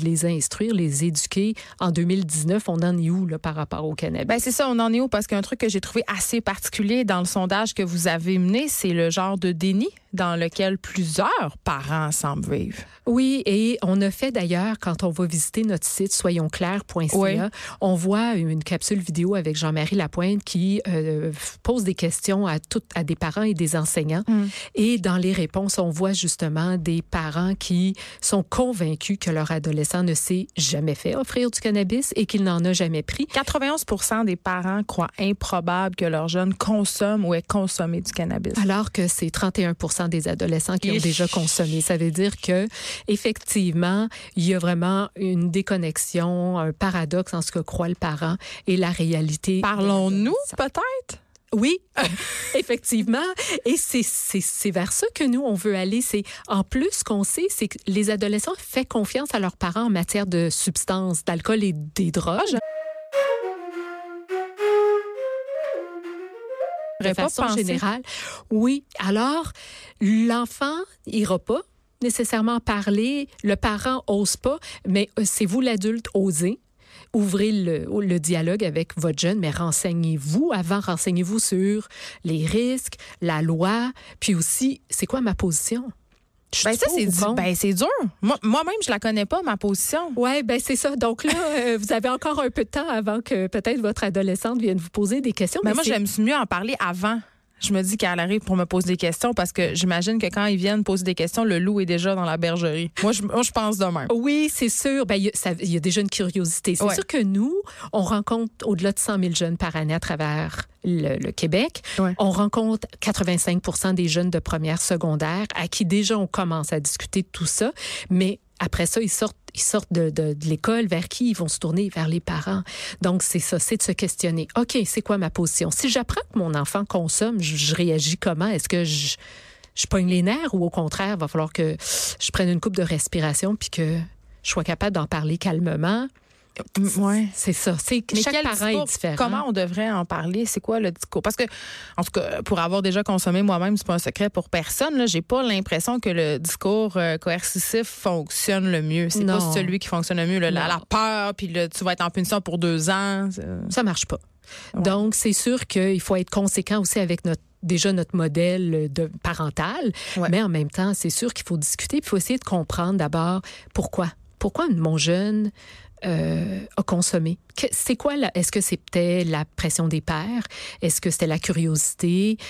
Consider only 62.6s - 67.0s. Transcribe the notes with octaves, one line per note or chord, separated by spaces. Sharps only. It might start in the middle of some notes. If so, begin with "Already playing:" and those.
Already playing: D#5
C#5
A#4
F#4
F4
F4
F#4
G#4
C5
C#5
D#5
C#5
F4
F4
F#4
A#4
C5
F5
D#5